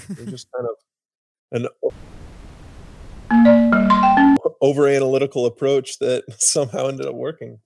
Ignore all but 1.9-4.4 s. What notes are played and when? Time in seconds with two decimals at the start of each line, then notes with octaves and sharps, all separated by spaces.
3.31 A#3
3.45 D5
3.73 G3
3.90 C6
4.03 G5
4.17 C#4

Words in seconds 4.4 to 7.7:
over analytical approach that somehow ended up working.